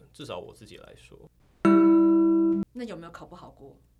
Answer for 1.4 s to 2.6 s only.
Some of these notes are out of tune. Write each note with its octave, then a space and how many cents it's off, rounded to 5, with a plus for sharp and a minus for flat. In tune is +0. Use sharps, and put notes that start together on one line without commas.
G3 +0 E4 +0 E6 +40